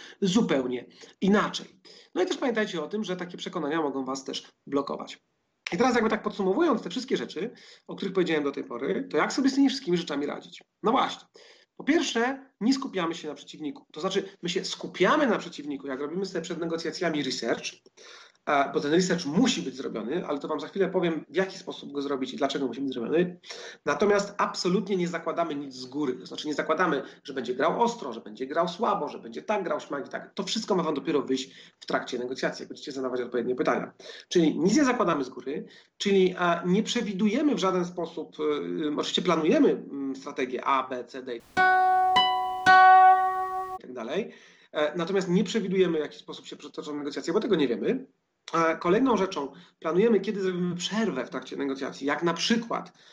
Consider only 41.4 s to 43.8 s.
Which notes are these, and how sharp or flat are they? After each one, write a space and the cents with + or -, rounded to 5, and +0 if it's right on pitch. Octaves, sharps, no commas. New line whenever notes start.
F#4 +10
B5 +10
F#4 +20